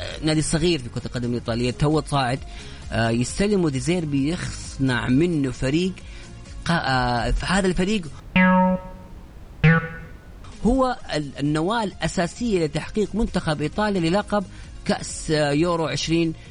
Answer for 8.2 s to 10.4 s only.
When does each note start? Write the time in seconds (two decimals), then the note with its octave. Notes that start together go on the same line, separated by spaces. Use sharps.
8.36 F#3
9.64 D#3
9.68 E3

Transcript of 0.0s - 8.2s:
نادي صغير في كرة القدم الإيطالية تو صاعد آه، يستلم ديزيربي يصنع منه فريق آه، هذا الفريق